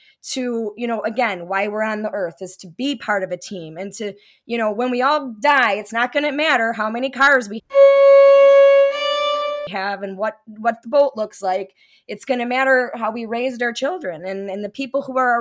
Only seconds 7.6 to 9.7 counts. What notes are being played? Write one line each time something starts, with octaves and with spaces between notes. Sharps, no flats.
C#5
D5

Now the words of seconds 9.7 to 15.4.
have and what, what the boat looks like. It's going to matter how we raised our children and, and the people who are